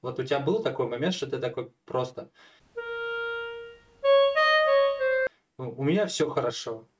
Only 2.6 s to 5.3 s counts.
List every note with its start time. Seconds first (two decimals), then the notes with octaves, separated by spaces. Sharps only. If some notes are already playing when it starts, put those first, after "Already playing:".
2.77 A#4
4.04 C#5
4.36 D#5
4.67 C#5
5.00 C5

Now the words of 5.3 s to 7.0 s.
«Ну, у меня все хорошо.